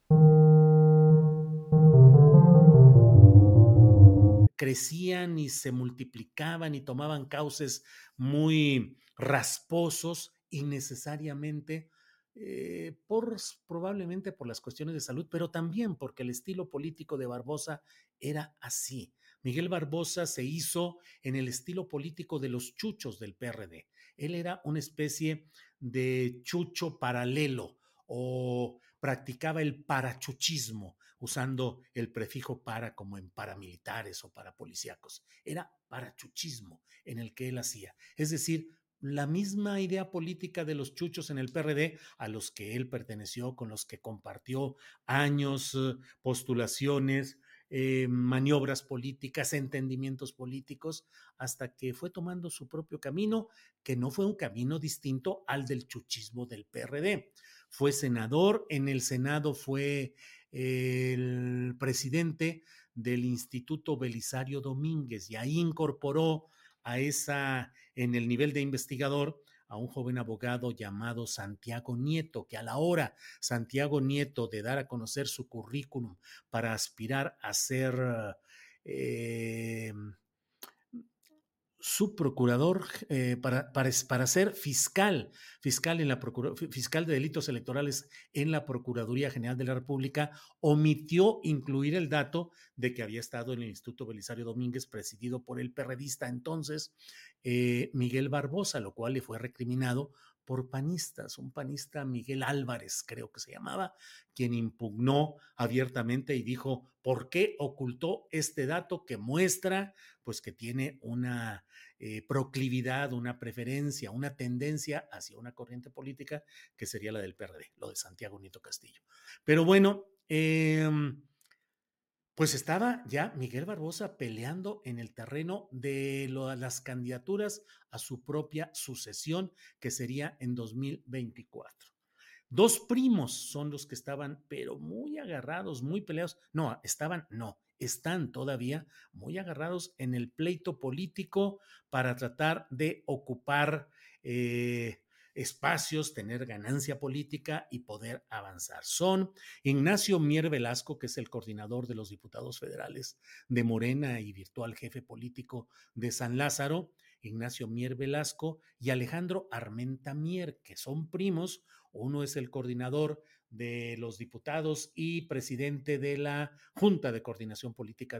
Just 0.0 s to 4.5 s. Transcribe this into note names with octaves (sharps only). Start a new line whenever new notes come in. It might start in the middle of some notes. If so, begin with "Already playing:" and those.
D#3
D#3
C3
D3
F3
D#3
C3
A#2
G2
G#2
A#2
G#2
G2
G#2